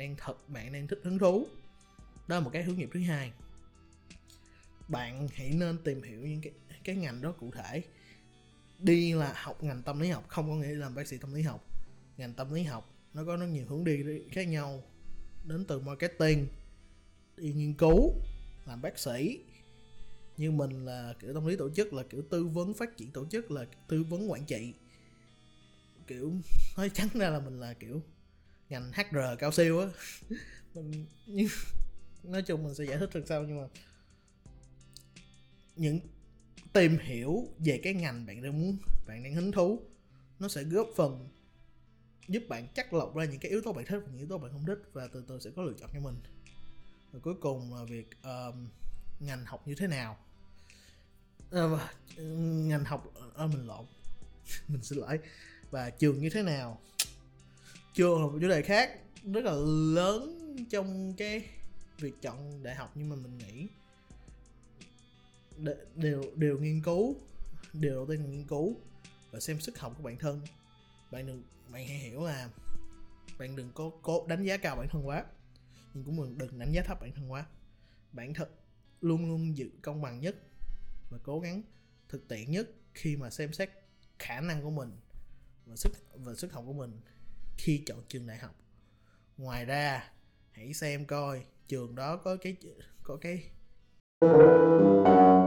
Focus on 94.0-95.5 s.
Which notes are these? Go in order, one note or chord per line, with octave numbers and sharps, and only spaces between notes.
E3 B4
D3 A#4
E3 B4
G2
F#2 F#5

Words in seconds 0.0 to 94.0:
đang thật bạn đang thích hứng thú. Đó là một cái hướng nghiệp thứ hai. Bạn hãy nên tìm hiểu những cái cái ngành đó cụ thể. Đi là học ngành tâm lý học không có nghĩa là làm bác sĩ tâm lý học. Ngành tâm lý học nó có rất nhiều hướng đi khác nhau. Đến từ marketing đi nghiên cứu làm bác sĩ như mình là kiểu tâm lý tổ chức là kiểu tư vấn phát triển tổ chức là tư vấn quản trị. Kiểu nói trắng ra là mình là kiểu ngành HR cao siêu á. Mình nhưng nói chung mình sẽ giải thích được sau nhưng mà những tìm hiểu về cái ngành bạn đang muốn bạn đang hứng thú nó sẽ góp phần giúp bạn chắc lọc ra những cái yếu tố bạn thích và những yếu tố bạn không thích và từ từ sẽ có lựa chọn cho mình. Và cuối cùng là việc um, ngành học như thế nào à, ngành học à, mình lộn. Mình xin lỗi. Và trường như thế nào? Trường là một chủ đề khác. Rất là lớn trong cái việc chọn đại học nhưng mà mình nghĩ đều đều nghiên cứu điều đầu tiên là nghiên cứu và xem sức học của bản thân. Bạn đừng bạn hãy hiểu là bạn đừng có cố đánh giá cao bản thân quá nhưng cũng đừng đánh giá thấp bản thân quá. Bản thân luôn luôn giữ công bằng nhất và cố gắng thực tiễn nhất khi mà xem xét khả năng của mình và sức và sức học của mình khi chọn trường đại học. Ngoài ra hãy xem coi trường đó có cái có cái